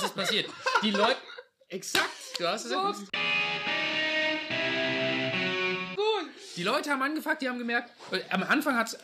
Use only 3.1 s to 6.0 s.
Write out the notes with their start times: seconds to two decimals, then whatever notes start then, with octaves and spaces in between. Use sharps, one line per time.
3.14 G#4 D5
3.67 D#4 D5
4.51 C3 E4
5.33 F#3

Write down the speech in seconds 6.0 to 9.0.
gut. Die Leute haben angefangen, die haben gemerkt, am Anfang hat es